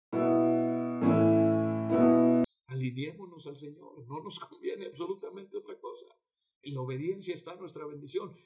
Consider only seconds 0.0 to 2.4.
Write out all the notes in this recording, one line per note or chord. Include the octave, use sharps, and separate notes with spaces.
B2 B3 E4
A2 E3 C#4 E4
B2 B3 E4